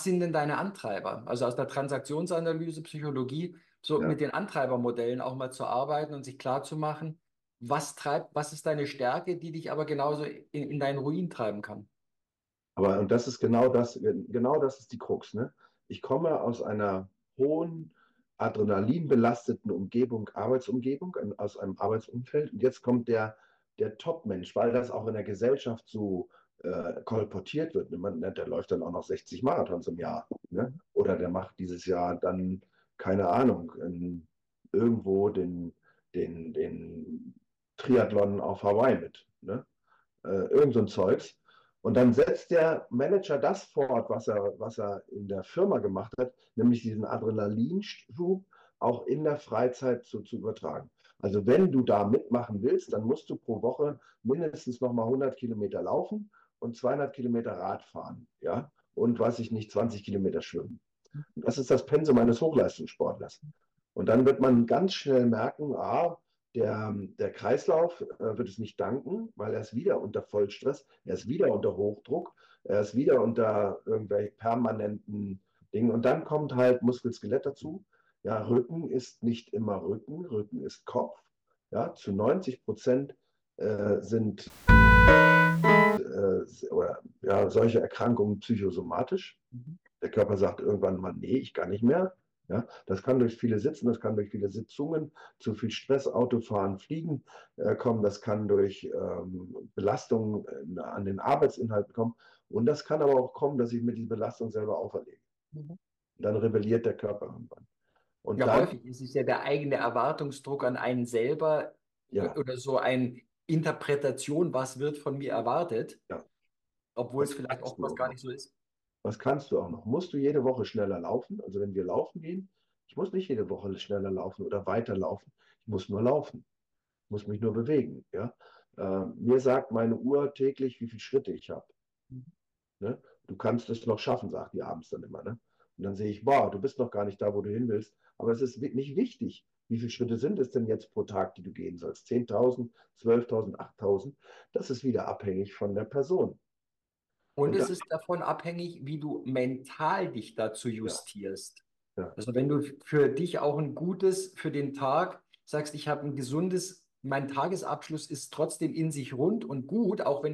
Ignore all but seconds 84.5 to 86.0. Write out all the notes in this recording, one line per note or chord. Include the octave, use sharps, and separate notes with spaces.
A1 F#2 B4
E3 D#4 A#4 C#5
G#3 A3 B5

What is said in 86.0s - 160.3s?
äh, oder, ja, solche Erkrankungen psychosomatisch. Mhm. Der Körper sagt irgendwann mal, nee, ich kann nicht mehr. Ja, das kann durch viele Sitzen, das kann durch viele Sitzungen, zu viel Stress, Autofahren, Fliegen äh, kommen, das kann durch ähm, Belastungen äh, an den Arbeitsinhalten kommen und das kann aber auch kommen, dass ich mir die Belastung selber auferlege. Mhm. Dann rebelliert der Körper irgendwann. Und Ja, dann, häufig ist es ja der eigene Erwartungsdruck an einen selber ja, oder so eine Interpretation, was wird von mir erwartet, ja, obwohl es was vielleicht oftmals gar nicht so ist. Was kannst du auch noch? Musst du jede Woche schneller laufen? Also wenn wir laufen gehen, ich muss nicht jede Woche schneller laufen oder weiter laufen. Ich muss nur laufen. Ich muss mich nur bewegen. Ja? Äh, mir sagt meine Uhr täglich, wie viele Schritte ich habe. Mhm. Ne? Du kannst es noch schaffen, sagt die abends dann immer. Ne? Und dann sehe ich, boah, du bist noch gar nicht da, wo du hin willst. Aber es ist nicht wichtig. Wie viele Schritte sind es denn jetzt pro Tag, die du gehen sollst? 10.000, 12.000, 8.000? Das ist wieder abhängig von der Person. Und Und es ist davon abhängig, wie du mental dich dazu ja, justierst. ja, Also wenn du für dich auch ein gutes für den Tag sagst, ich habe ein gesundes, mein Tagesabschluss ist trotzdem in sich rund und gut, auch wenn